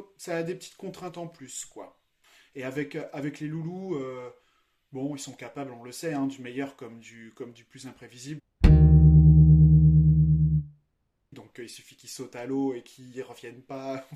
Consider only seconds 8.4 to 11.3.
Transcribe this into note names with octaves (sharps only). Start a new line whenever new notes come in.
D2 D#3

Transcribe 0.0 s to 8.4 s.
a des petites contraintes en plus, quoi. Et avec, avec les loulous, euh, bon, ils sont capables, on le sait, hein, du meilleur comme du, comme du plus imprévisible.